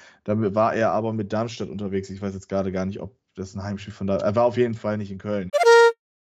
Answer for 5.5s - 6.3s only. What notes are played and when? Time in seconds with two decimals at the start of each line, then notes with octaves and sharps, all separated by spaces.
5.54 D5
5.59 F5
5.65 A#4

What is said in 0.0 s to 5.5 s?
Da war er aber mit Darmstadt unterwegs. Ich weiß jetzt gerade gar nicht, ob das ein Heimspiel von da. Er war auf jeden Fall nicht in Köln.